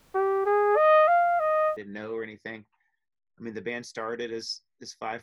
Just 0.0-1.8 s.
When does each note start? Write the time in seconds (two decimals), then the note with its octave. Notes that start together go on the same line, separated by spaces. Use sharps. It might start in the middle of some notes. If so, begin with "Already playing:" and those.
0.15 G4
0.46 G#4
0.77 D#5
1.08 F5
1.40 D#5